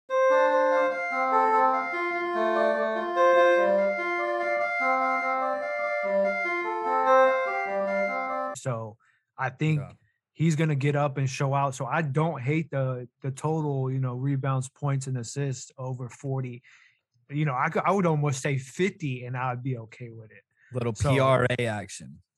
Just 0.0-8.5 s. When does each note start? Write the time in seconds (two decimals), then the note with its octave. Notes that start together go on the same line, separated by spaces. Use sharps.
0.10 C5
0.30 D4
0.50 C5
0.71 F5
0.91 F5
1.11 C4
1.32 A4
1.52 C4
1.73 F5
1.93 F4
2.14 F4
2.35 A3
2.55 D5
2.75 A3
2.95 F4
3.16 C5
3.36 F4
3.57 G3
3.78 F5
3.98 F4
4.19 D5
4.39 F5
4.60 F5
4.80 C4
5.01 F5
5.21 C4
5.41 D5
5.61 F5
5.82 D5
6.04 G3
6.24 F5
6.44 F4
6.64 A4
6.85 C4
7.06 C5
7.26 F5
7.46 G4
7.66 G3
7.87 F5
8.08 C4
8.29 D5